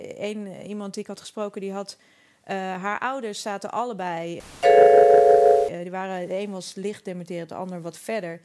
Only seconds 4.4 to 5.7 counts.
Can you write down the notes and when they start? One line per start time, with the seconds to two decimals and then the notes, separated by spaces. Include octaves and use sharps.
4.63 G#4 A4 B4 C#5 F5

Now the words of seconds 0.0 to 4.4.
Eén eh, iemand die ik had gesproken, die had eh, haar ouders zaten allebei.